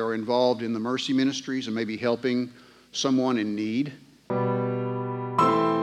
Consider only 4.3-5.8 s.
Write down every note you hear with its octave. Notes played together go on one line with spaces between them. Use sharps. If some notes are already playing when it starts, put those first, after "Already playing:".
Already playing: B2 G3 B3
E3 A3 C4 C6 E6